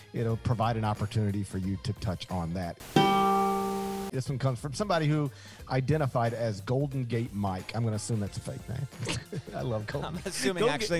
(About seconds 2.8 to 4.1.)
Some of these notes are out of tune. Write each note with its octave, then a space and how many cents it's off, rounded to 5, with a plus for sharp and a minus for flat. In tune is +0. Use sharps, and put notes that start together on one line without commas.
G3 +0 A#4 -45 G5 +0